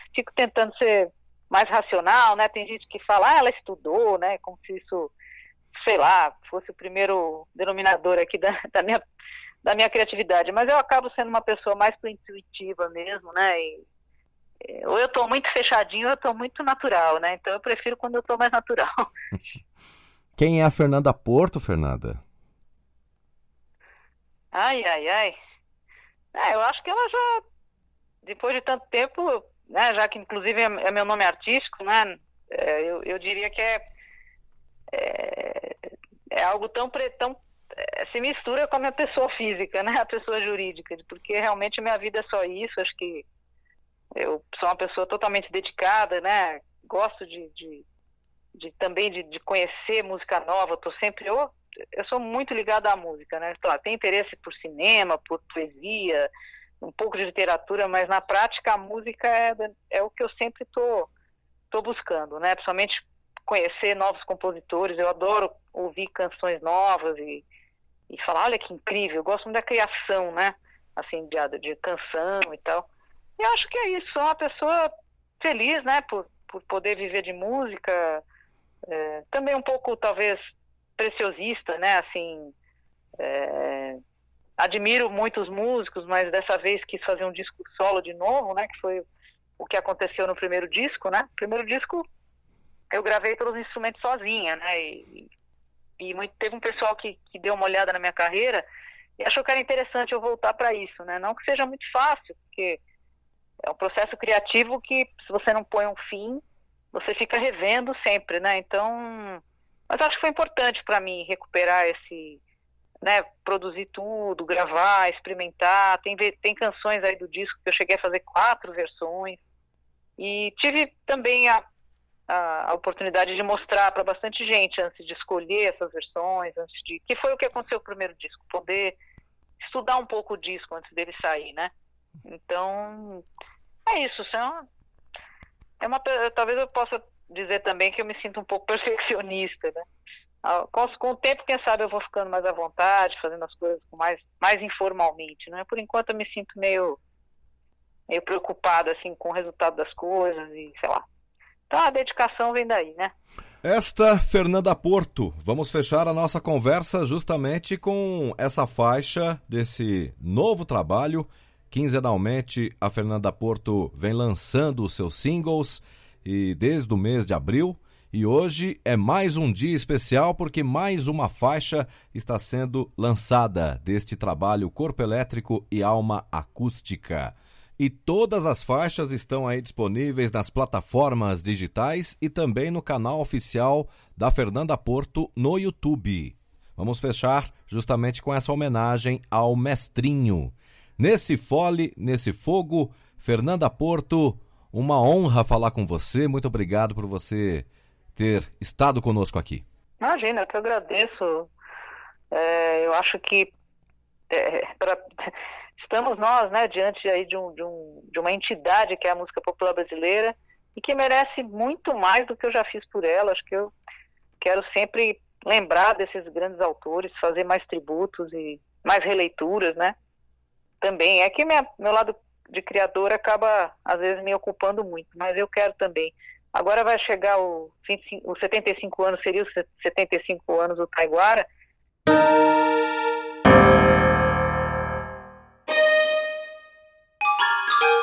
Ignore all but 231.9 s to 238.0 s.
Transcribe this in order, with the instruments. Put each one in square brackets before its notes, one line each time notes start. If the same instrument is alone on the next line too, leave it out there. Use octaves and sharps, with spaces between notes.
[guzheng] D#4 [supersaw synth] A#4 A5
[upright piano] D#1 G#1
[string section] D#5
[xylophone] G#5 D6
A#5 B5 C#6 F6 G#6 A6
D6 D#6 F6 G#6
A#4 G5 G#5 F6 G6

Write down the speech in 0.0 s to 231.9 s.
fico tentando ser mais racional, né? Tem gente que fala, ah, ela estudou, né? Como se isso, sei lá, fosse o primeiro denominador aqui da, da minha, da minha criatividade. Mas eu acabo sendo uma pessoa mais intuitiva mesmo, né? E, eh, ou eu tô muito fechadinho ou eu tô muito natural, né? Então eu prefiro quando eu tô mais natural. Quem é a Fernanda Porto, Fernanda? Ai, ai, ai. É, eu acho que ela já, depois de tanto tempo, né, já que inclusive é, é meu nome artístico, né, é, eu, eu diria que é, é, é algo tão, pre, tão é, se mistura com a minha pessoa física, né, a pessoa jurídica, porque realmente minha vida é só isso, acho que eu sou uma pessoa totalmente dedicada, né, gosto de, de, de também de, de conhecer música nova, estou sempre, eu, eu sou muito ligada à música, né, claro, tenho interesse por cinema, por poesia, um pouco de literatura, mas na prática a música é, é o que eu sempre estou tô, tô buscando, né, principalmente conhecer novos compositores, eu adoro ouvir canções novas e, e falar, olha que incrível, eu gosto muito da criação, né, assim, de, de canção e tal, e eu acho que é isso, uma pessoa feliz, né, por, por poder viver de música, é, também um pouco, talvez, preciosista, né, assim, é, admiro muitos músicos, mas dessa vez quis fazer um disco solo de novo, né, que foi o que aconteceu no primeiro disco, né, primeiro disco eu gravei todos os instrumentos sozinha, né, e, e muito, teve um pessoal que, que deu uma olhada na minha carreira e achou que era interessante eu voltar para isso, né, não que seja muito fácil, porque é um processo criativo que se você não põe um fim, você fica revendo sempre, né? Então, mas acho que foi importante para mim recuperar esse, né? Produzir tudo, gravar, experimentar. Tem tem canções aí do disco que eu cheguei a fazer quatro versões e tive também a, a, a oportunidade de mostrar para bastante gente antes de escolher essas versões, antes de que foi o que aconteceu no primeiro disco, poder estudar um pouco o disco antes dele sair, né? Então, é isso, são, é uma, talvez eu possa dizer também que eu me sinto um pouco perfeccionista, né? Ah, com, o tempo, quem sabe eu vou ficando mais à vontade, fazendo as coisas mais, mais informalmente, né? Por enquanto eu me sinto meio, meio preocupado, assim, com o resultado das coisas e sei lá. Então a dedicação vem daí, né? Esta Fernanda Porto, vamos fechar a nossa conversa justamente com essa faixa desse novo trabalho. Quinzenalmente, a Fernanda Porto vem lançando os seus singles e desde o mês de abril. E hoje é mais um dia especial porque mais uma faixa está sendo lançada deste trabalho Corpo Elétrico e Alma Acústica. E todas as faixas estão aí disponíveis nas plataformas digitais e também no canal oficial da Fernanda Porto no YouTube. Vamos fechar justamente com essa homenagem ao mestrinho. Nesse fole, nesse fogo, Fernanda Porto, uma honra falar com você. Muito obrigado por você ter estado conosco aqui. Imagina, eu que agradeço. É, eu acho que é, pra, estamos nós, né, diante aí de, um, de, um, de uma entidade que é a música popular brasileira e que merece muito mais do que eu já fiz por ela. Acho que eu quero sempre lembrar desses grandes autores, fazer mais tributos e mais releituras, né? Também é que minha, meu lado de criador acaba às vezes me ocupando muito, mas eu quero também. Agora vai chegar o, 25, os 75 anos, seria os 75 anos do Taiguara,